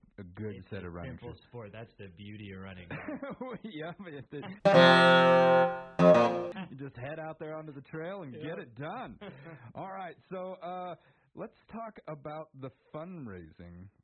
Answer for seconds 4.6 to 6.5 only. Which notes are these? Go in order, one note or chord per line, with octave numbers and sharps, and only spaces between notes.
G3
C3 F3
F2
A#2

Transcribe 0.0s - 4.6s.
a good It's set a of running simple shoes. sport. That's the beauty of running. yeah, but if they-